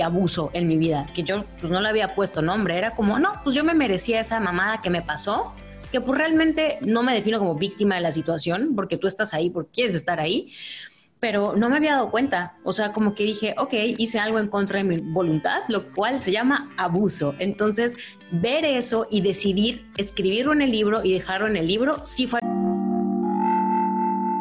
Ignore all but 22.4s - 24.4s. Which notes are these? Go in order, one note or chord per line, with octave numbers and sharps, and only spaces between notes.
G3 A#3 D4 F4 F5
G#5
A5